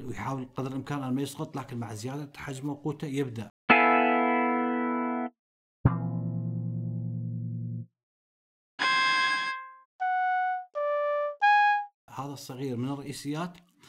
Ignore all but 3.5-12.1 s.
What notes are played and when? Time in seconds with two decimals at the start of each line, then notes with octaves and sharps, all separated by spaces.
3.70 B3 E4 A4 F5 G#5
5.85 A#2 E3 F3 C4
8.80 C5 G#6
10.01 F#5
10.76 D5
11.43 G#5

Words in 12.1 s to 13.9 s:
هذا الصغير من الرئيسيات